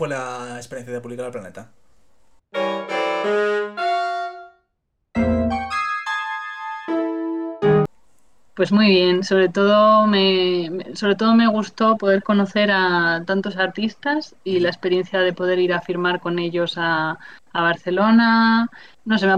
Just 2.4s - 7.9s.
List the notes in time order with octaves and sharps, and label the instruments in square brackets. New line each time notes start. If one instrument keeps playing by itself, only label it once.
[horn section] E3 G3 A#4 C#5 G#5
E3 F#3 C4 A4 D5
G#3
F#4 F5
[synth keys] A1 E2 A#3 C5 E5 B6
G5 C#6
D#6 E6 G#6 C7
A5 C6 D#6 G#6
E4 A4
C3 D#3 G3 G#3 G#4